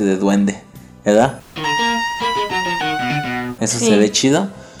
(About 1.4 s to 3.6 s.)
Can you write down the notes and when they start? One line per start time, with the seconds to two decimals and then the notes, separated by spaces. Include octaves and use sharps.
1.57 D#3
1.64 D3 A#5
1.79 A#3
2.22 A#3 B5
2.36 G#3
2.51 F#3 A#5
2.66 F3
2.81 D#3 F#5
3.00 B2
3.10 D3
3.24 B2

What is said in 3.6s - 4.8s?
Eso Sí. se ve chido.